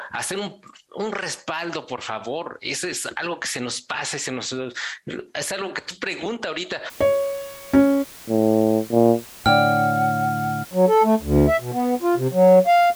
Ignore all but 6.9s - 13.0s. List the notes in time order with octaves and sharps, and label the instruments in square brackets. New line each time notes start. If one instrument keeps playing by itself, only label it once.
[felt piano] C#5
C#4
[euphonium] A2
A#2
[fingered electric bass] A2 D3 [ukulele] D4 C#5 G5 [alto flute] F#5 [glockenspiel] F6
[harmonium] F#3
A4
A3
D2
E5
B2
B3
F4
C3
F#3
F5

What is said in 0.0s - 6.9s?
hacer un, un, respaldo, por favor. Eso es algo que se nos pasa, se nos, es algo que tú preguntas ahorita.